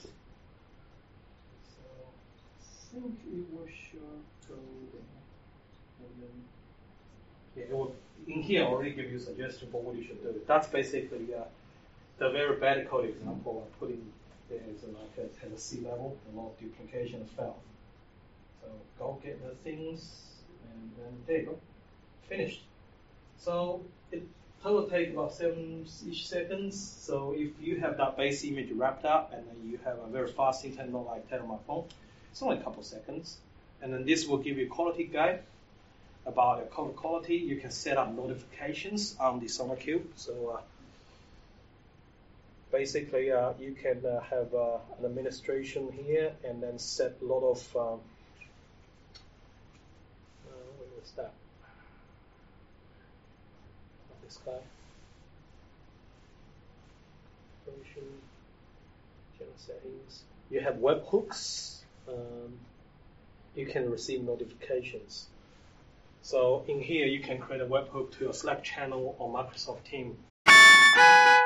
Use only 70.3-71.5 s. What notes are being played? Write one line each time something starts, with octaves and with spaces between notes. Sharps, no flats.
C#6 A6
B4 G#5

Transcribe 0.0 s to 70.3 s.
So I think it will show go there. Yeah, it will, in here I already give you a suggestion for what you should do. That's basically uh, the very bad code example I put in there is like it has a C level, a lot of duplication failed. So go get the things and then there you go. Finished. So it total take about seven each seconds. So if you have that base image wrapped up and then you have a very fast internet, not like that on my phone, it's only a couple seconds. And then this will give you a quality guide about the code quality. You can set up notifications on the SonarQube. So uh, basically, uh, you can uh, have uh, an administration here and then set a lot of. Um, uh, that? Guy. Version, general settings. You have webhooks. Um, you can receive notifications. So in here, you can create a webhook to your Slack channel or Microsoft team